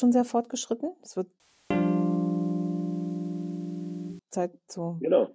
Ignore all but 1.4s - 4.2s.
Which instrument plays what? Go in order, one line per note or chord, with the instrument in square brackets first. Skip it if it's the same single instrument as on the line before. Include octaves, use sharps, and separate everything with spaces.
[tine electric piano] F3 G3 D4 F4 G4